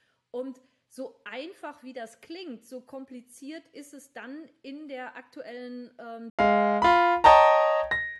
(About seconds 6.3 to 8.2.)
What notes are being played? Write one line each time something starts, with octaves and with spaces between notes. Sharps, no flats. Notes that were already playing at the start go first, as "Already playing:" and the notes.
G#3 F5
F4 B5
C#5 D#5 G5 A5 A#5
A#6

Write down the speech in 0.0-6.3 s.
Und so einfach wie das klingt, so kompliziert ist es dann in der aktuellen ähm,